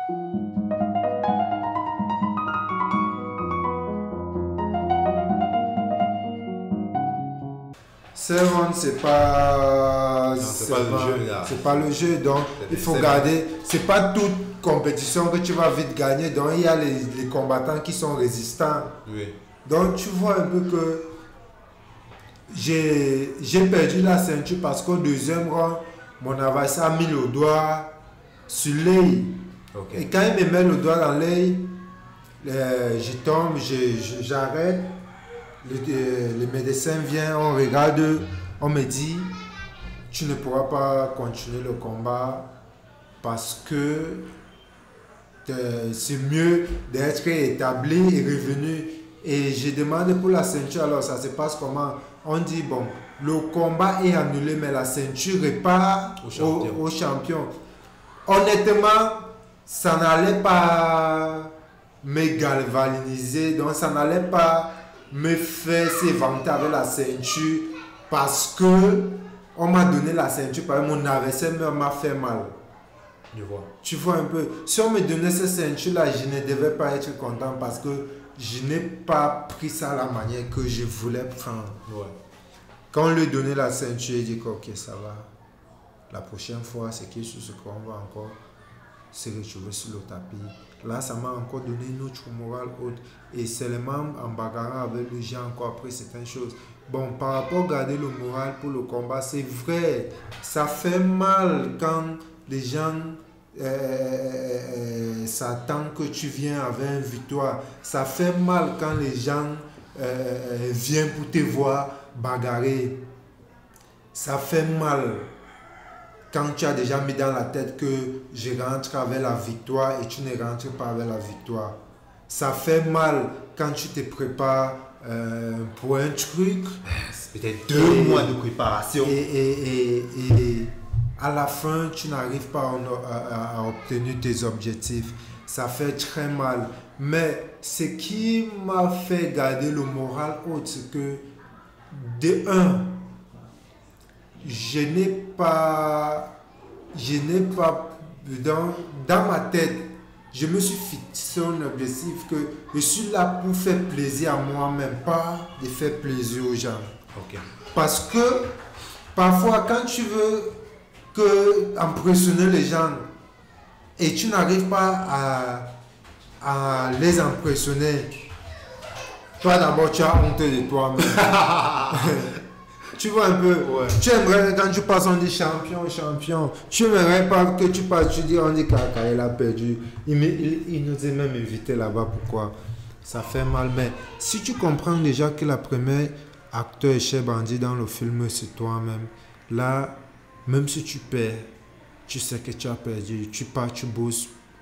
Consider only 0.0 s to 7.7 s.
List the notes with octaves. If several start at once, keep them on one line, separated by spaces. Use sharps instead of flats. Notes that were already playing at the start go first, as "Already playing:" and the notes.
Already playing: F#5
F3
G#2
G#2
D#5
G#2 F5
F5
B3 D#5
G#5
G#2 F#5
F5
D#4 F5
A#5
D#4 B5
A#5
G#2 A#5
A#5
G#2 B5
D#6
D#4 F6
D#6
F#3 C#6
B5
G#2 C#6
B3
F2 D#6
C#6
B3 B5
G#3
F2
F2
G#3 A#5
F5
F2
F#5
F#3 D#5
F5
G#2 F#5
F5
A#3 F5
G#2 F5
D#5
G#2 F5
A#3
F#3
G#2
C#3 F#5
C#3
C#3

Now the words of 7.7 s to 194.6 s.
5 rounds, c'est pas. c'est pas le jeu, là. C'est pas le jeu, donc il faut garder. C'est pas toute compétition que tu vas vite gagner, donc il y a les, les combattants qui sont résistants. Oui. Donc tu vois un peu que j'ai perdu la ceinture parce qu'au deuxième round, mon adversaire a mis le doigt sur l'œil. Et quand il me met le doigt dans l'œil, euh, je tombe, je- je- j'arrête. Le, euh, le médecin vient, on regarde, on me dit, tu ne pourras pas continuer le combat parce que euh, c'est mieux d'être établi et revenu. Et je demande pour la ceinture, alors ça se passe comment? On dit, bon, le combat est annulé, mais la ceinture repart Au champion. au- au champion. Honnêtement, ça n'allait pas me galvaniser, donc ça n'allait pas me faire s'éventer avec la ceinture parce que on m'a donné la ceinture, parce que mon adversaire m'a fait mal. Je vois? Tu vois un peu, si on me donnait cette ceinture-là, je ne devais pas être content parce que je n'ai pas pris ça la manière que je voulais prendre. Quand on lui donnait la ceinture, il dit ok, ça va. La prochaine fois, c'est sur ce qu'on va encore se retrouver sur le tapis. Là, ça m'a encore donné une autre morale haute. Et seulement en bagarrant avec les gens encore après certaines choses. Bon, par rapport à garder le moral pour le combat, c'est vrai. Ça fait mal quand les gens euh, euh, euh, s'attendent que tu viens avec une victoire. Ça fait mal quand les gens viennent pour te voir bagarrer. Ça fait mal quand tu as déjà mis dans la tête que je rentre avec la victoire et tu ne rentres pas avec la victoire. Ça fait mal quand tu te prépares euh, pour un truc. C'est peut-être deux Et- mois de préparation. Et, et- et- et à la fin, tu n'arrives pas à, à- à obtenir tes objectifs. Ça fait très mal. Mais ce qui m'a fait garder le moral haut, c'est que, de un, je n'ai pas, je n'ai pas, dans, dans ma tête, je me suis fixé un objectif que je suis là pour faire plaisir à moi-même, pas de faire plaisir aux gens. Parce que parfois, quand tu veux que impressionner les gens et tu n'arrives pas à, à les impressionner, toi d'abord tu as honte de toi-même. tu vois un peu, Ouais. tu aimerais quand tu passes, on dit champion, champion. Tu aimerais pas que tu passes, tu dis on dit Kaka, il a perdu. Il, me- il, il nous est même invité là-bas, pourquoi? Ça fait mal, mais si tu comprends déjà que la première acteur chef bandit dans le film, c'est toi-même, là, même si tu perds, tu sais que tu as perdu, tu pars, tu bosses,